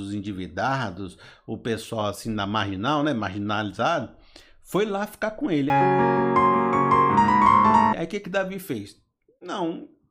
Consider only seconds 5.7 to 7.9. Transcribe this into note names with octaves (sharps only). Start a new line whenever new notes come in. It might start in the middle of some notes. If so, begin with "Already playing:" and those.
Already playing: C#3 G#5
F#3
A#3
A#3
F#3 C6
A#3
C#3 C#6
A#3 C6
G#2
A#5
G#2 B5
C#6
G#2 C6
A3 A5
A#5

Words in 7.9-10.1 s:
Aí o que, que Davi fez? Não,